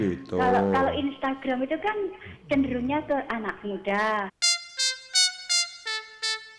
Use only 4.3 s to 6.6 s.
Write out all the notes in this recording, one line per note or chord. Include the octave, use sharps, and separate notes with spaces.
F5
C5
F#5
F5
A4
A4